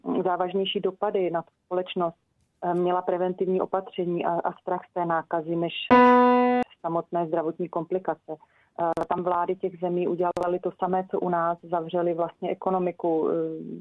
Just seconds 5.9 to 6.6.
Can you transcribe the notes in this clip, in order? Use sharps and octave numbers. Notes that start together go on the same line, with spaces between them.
B3